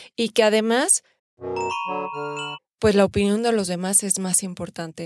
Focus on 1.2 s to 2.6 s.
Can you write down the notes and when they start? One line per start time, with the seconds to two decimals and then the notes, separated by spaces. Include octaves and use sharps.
1.40 F#2 B2
1.56 A#5 E7
1.70 B5 C#6 D#7
1.87 D3 F#3
2.14 D3 F6
2.37 E7 F#7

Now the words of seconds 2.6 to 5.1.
pues la opinión de los demás es más importante.